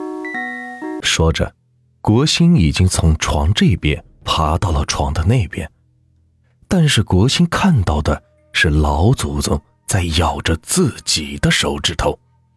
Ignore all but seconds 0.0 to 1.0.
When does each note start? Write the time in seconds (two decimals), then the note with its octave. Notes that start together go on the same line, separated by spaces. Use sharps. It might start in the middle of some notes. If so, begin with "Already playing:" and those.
Already playing: D#4 F#4
0.25 B6
0.34 B3 A#6
0.82 D#4 F#4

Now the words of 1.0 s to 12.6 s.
说着，国兴已经从床这边爬到了床的那边，但是国兴看到的是老祖宗在咬着自己的手指头，